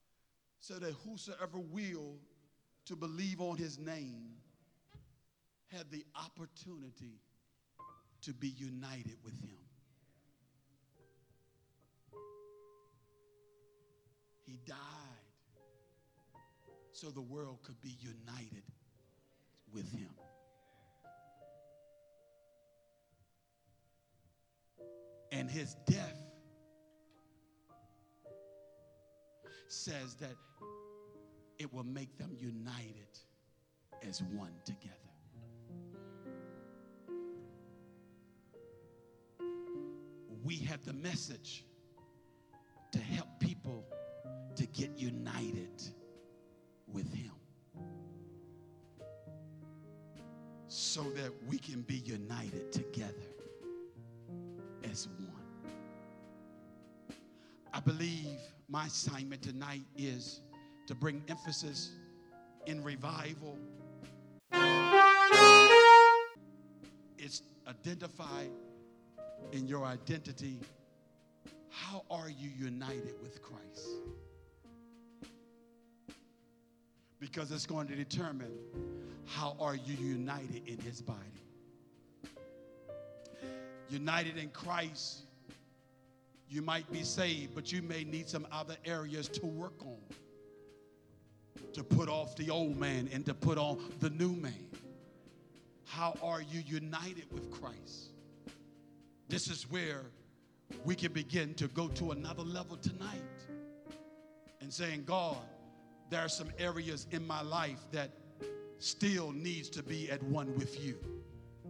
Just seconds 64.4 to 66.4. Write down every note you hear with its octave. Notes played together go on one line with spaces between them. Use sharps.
C3 D#3 A#3 C#4 F4
G4
C3 G3 C#4 G#4
A#4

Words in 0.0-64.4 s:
so that whosoever will to believe on His name had the opportunity to be united with Him. He died so the world could be united with him. And his death says that it will make them united as one together. We have the message to help people to get united with Him so that we can be united together as one. I believe my assignment tonight is to bring emphasis in revival.